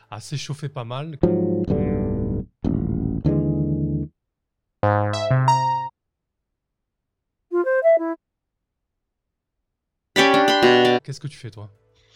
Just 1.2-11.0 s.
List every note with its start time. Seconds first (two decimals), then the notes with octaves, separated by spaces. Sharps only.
1.23 G#2 F3 F#3
1.68 D1 B1 G2 D3
2.64 D#1 A1
3.25 D#2 D3 E3 G#3
4.83 G#2
5.13 E5
5.31 C3
5.48 A#5
7.52 F4
7.65 C5
7.83 E5
7.99 E4
10.16 C#4 G4 D5 B5
10.34 D4
10.48 B5 C6
10.63 B2
10.85 D5